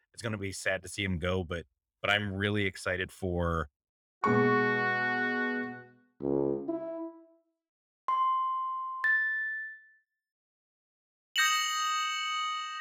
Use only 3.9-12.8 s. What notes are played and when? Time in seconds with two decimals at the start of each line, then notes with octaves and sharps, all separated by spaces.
4.24 B2 G#3 F#4 C#6
6.22 C#2
6.68 E4
8.08 C6
9.04 A6
11.36 D#6 G6 A#6 C#7 E7 F#7